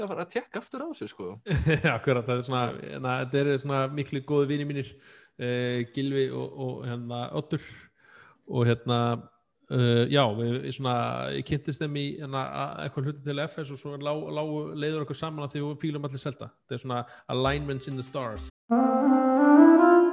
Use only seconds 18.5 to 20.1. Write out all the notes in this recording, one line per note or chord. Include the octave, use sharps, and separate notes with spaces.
A#3
C4
D4
C4
D4
E4
F4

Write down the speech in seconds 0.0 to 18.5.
að fara að tjekka aftur á þessu, sko. Akkurat, það er svona, hérna, þetta eru svona miklu góði vini mínir uh, Gilvi og, og hérna Ottur og hérna uh, já, við, svona ég kynntist þeim í hérna, eitthvað hluti til FS og svo lá, lá, leiður okkur saman að því við fílum allir selta þetta er svona alignments in the stars